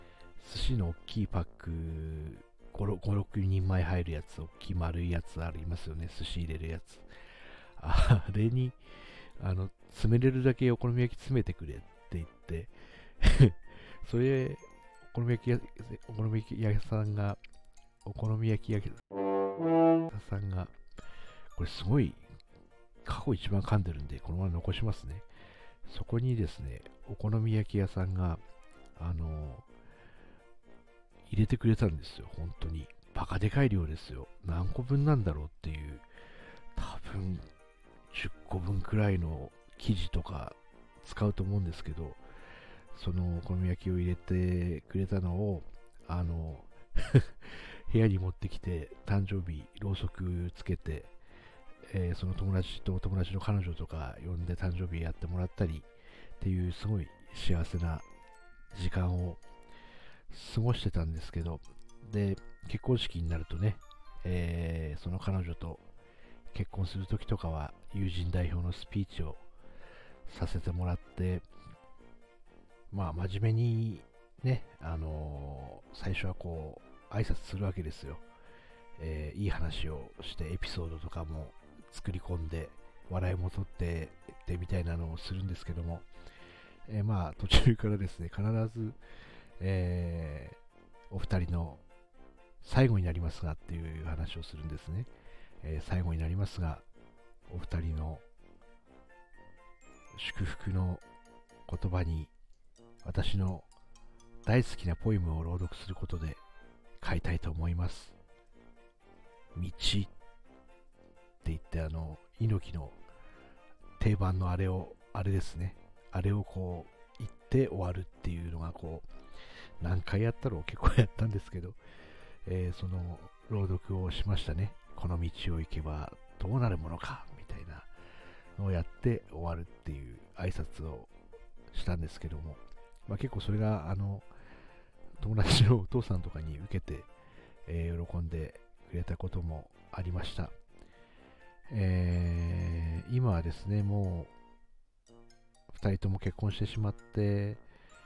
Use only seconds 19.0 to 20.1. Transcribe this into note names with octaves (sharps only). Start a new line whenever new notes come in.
G2
E3